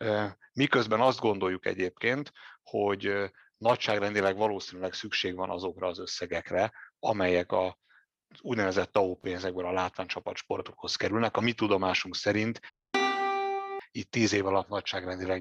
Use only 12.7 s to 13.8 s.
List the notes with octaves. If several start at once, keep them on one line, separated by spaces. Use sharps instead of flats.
G4